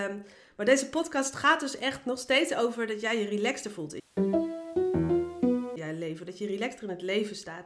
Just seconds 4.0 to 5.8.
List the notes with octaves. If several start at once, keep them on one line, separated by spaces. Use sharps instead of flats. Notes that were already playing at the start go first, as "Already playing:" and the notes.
G3
E4
F#4
E2
F4
B3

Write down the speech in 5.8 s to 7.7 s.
jouw leven. Dat je relaxter in het leven staat.